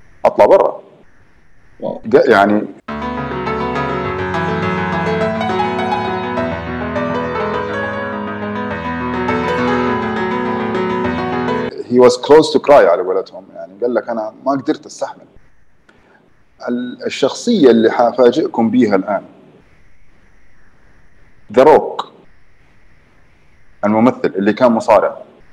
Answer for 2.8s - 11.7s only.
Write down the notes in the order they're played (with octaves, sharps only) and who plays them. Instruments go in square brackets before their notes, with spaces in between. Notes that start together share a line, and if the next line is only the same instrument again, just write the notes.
[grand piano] D2
B3
C#3
F#3
D2 A4
B3
C#3
F#3
F#2
F#2
E3
A3
F#2
F#2
E3
A3
A2 E5
A2
F#5
F#3
G#5
B3
A2 F#5
A2 G#5
F#3 F#5
B3
E2 E5
E2
B2
G#3
E2 D5
E2 B4
B2
G#3 A4
G#2 B4
G#2 C#5
G#3
B3 C#5
G#2
G#2
G#3
B3
E2
B3
B2
F#3
E2 A4
B3 B4
B2
F#3 G#4
A2
A2
F#3
B3
A2
A2
F#3
B3
E2
E2 F#4
B2 G#4
A3 B4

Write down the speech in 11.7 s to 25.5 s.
he was close to cry على قولتهم. يعني قال لك أنا ما قدرت أستحمل. ال- الشخصية اللي حافاجئكم بيها الآن The Rock الممثل اللي كان مصارع